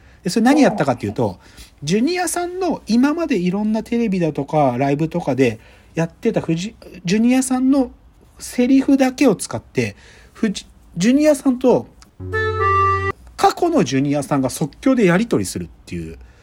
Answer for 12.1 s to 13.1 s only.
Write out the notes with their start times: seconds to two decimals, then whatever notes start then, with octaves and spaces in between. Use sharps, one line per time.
12.20 F#2
12.32 A4
12.58 G4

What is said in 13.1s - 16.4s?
過去のジュニアさんが即興でやり取りするっていう